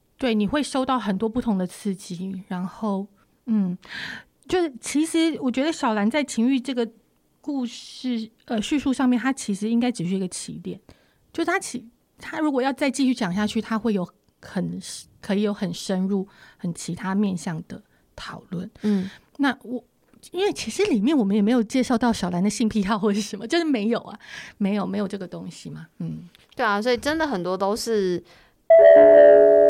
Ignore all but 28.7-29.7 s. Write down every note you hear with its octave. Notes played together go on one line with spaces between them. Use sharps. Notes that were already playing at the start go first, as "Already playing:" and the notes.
Already playing: E5
G#4 D5
D4
G#4 D5